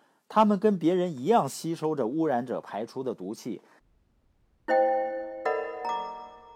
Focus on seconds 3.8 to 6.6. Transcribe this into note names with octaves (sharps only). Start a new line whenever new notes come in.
E4 C5 D#5 G5
A4 A#4 D5 D#5 F#5 B5
A#5 D6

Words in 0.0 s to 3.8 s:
他们跟别人一样吸收着污染者排出的毒气，